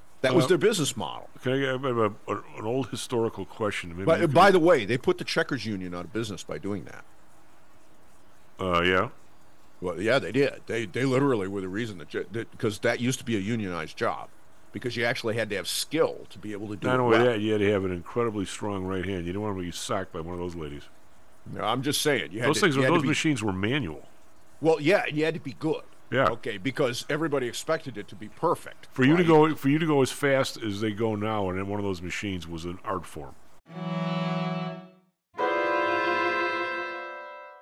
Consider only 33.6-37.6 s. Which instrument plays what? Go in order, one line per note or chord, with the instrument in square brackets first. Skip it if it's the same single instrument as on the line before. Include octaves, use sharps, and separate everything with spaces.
[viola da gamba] E3 F#3 E4
[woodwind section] E4 G#4 [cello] F4 [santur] B4 D5 F#5 [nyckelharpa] C5 E5